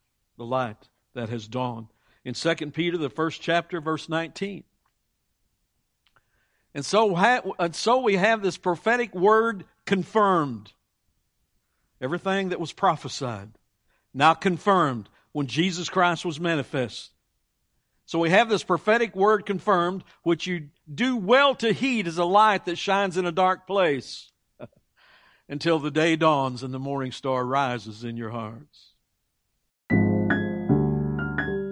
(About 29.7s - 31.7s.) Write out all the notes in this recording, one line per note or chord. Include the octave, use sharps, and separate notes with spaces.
G#1 G#2 F3 B6
G#6
D2 D3 G3
F6
G#6
G3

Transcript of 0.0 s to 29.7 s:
the light that has dawned. In 2 Peter, the first chapter, verse 19. And so, and so we have this prophetic word confirmed. Everything that was prophesied, now confirmed when Jesus Christ was manifest. So we have this prophetic word confirmed, which you do well to heed as a light that shines in a dark place until the day dawns and the morning star rises in your hearts.